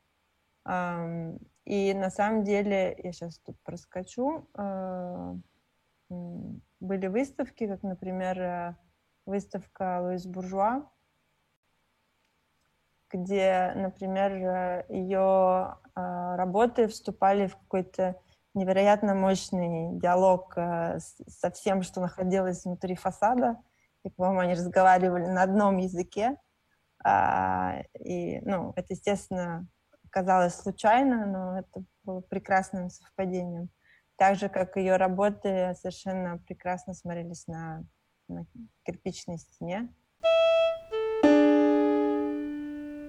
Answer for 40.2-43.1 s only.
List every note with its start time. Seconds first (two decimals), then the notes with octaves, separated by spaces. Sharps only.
40.24 E5
40.92 A4
41.23 D4 G#4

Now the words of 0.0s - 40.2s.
И на самом деле, я сейчас тут проскочу, были выставки, как, например, э, выставка Луис Буржуа, где, например, э, ее э, работы вступали в какой-то невероятно мощный диалог со всем, что находилось внутри фасада. И, по-моему, они разговаривали на одном языке. А, и, ну, это, естественно, казалось случайно, но это было прекрасным совпадением. Так же, как ее работы совершенно прекрасно смотрелись на, на кирпичной стене.